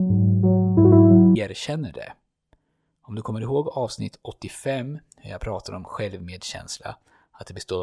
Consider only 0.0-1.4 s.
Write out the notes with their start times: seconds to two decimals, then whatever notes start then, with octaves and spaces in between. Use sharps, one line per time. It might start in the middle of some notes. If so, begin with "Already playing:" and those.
Already playing: F#3
0.09 G#2
0.43 F#3
0.77 G#2 E4
0.84 F#4
0.92 E4
1.10 F#3